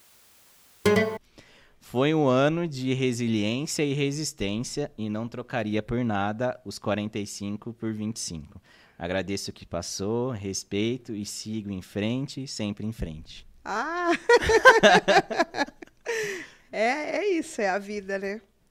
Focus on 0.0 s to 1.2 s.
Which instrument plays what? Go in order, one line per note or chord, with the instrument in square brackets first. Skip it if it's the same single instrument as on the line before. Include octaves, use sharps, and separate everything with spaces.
[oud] G#3
A3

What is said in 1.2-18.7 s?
Foi um ano de resiliência e resistência e não trocaria por nada os 45 por 25. Agradeço o que passou, respeito e sigo em frente, sempre em frente. Ah! é, é isso, é a vida, né?